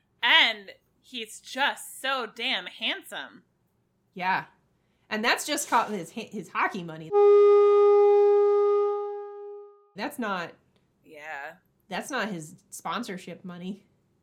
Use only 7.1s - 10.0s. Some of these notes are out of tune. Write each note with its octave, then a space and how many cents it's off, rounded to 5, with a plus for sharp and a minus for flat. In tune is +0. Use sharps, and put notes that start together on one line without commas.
G#4 -25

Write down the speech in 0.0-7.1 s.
And he's just so damn handsome. Yeah. And that's just called his his hockey money.